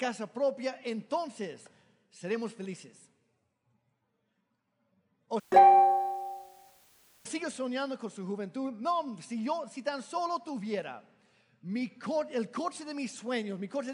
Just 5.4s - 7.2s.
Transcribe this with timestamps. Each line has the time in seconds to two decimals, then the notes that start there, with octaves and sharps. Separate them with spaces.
5.52 F#4 C#5 G5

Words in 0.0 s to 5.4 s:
casa propia, entonces seremos felices o